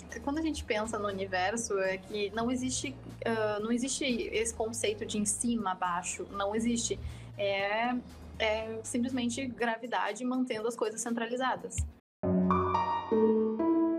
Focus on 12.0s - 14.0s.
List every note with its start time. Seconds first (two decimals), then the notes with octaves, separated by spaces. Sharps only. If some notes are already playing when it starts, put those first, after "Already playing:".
12.23 F#2
12.50 D6
12.74 A#5
13.11 A3
13.59 E4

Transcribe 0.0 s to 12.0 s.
quando a gente pensa no universo, é que não existe, uh, não existe esse conceito de em cima, abaixo. Não existe. É, é simplesmente gravidade mantendo as coisas centralizadas.